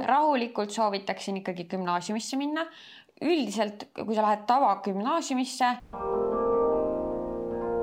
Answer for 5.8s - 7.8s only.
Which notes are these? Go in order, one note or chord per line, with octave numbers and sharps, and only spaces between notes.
F3 G3 A#3
A3 C4
A#2 A#3 D4
D#4 G4
F3
A#2
A#2
F4